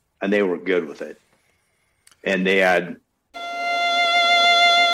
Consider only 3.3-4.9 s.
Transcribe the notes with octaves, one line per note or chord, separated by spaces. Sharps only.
F5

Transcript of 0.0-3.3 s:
and they were good with it, and they had